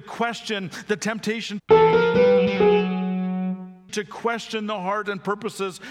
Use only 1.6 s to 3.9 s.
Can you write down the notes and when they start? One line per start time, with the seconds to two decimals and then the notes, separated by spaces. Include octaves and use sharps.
1.70 E3 A4
1.93 F3 A#4
2.15 G3 B4
2.38 F#3
2.47 G3
2.57 F#3 G#4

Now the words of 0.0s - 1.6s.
question, the temptation